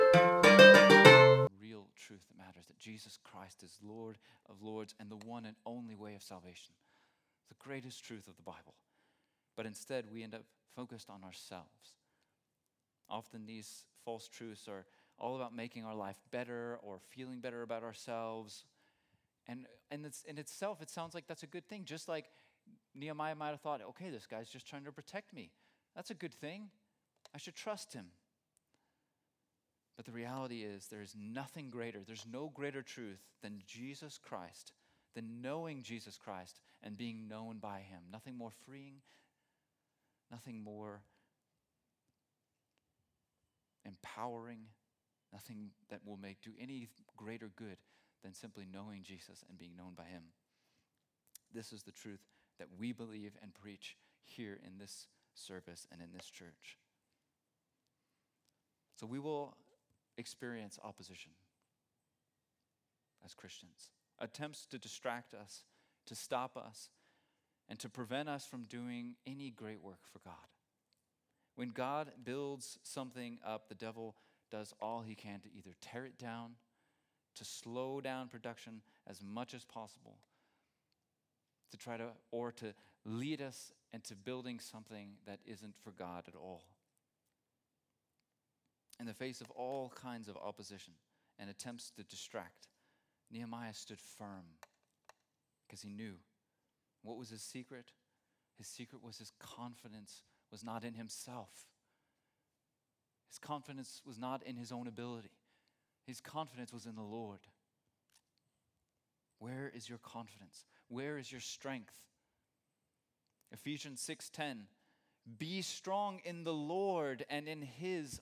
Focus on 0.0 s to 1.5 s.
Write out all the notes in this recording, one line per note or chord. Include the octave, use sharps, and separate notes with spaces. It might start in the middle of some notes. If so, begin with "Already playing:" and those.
Already playing: A4 C5
F3
G3 A#4 D5
C5 D#5
G3 A#4 D5
G4 A#4
C3 A4 C5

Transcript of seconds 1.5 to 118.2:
real truth that matters that Jesus Christ is Lord of Lords and the one and only way of salvation, the greatest truth of the Bible. But instead, we end up focused on ourselves. Often, these false truths are all about making our life better or feeling better about ourselves. And, and it's, in itself, it sounds like that's a good thing. Just like Nehemiah might have thought, okay, this guy's just trying to protect me. That's a good thing. I should trust him. But the reality is, there is nothing greater, there's no greater truth than Jesus Christ, than knowing Jesus Christ and being known by Him. Nothing more freeing, nothing more empowering, nothing that will make do any greater good than simply knowing Jesus and being known by Him. This is the truth that we believe and preach here in this service and in this church. So we will experience opposition as Christians, attempts to distract us, to stop us, and to prevent us from doing any great work for God. When God builds something up, the devil does all he can to either tear it down, to slow down production as much as possible, to try to, or to lead us into building something that isn't for God at all in the face of all kinds of opposition and attempts to distract, Nehemiah stood firm because he knew. What was his secret? His secret was his confidence was not in himself. His confidence was not in his own ability. His confidence was in the Lord. Where is your confidence? Where is your strength? Ephesians 6:10 be strong in the Lord and in his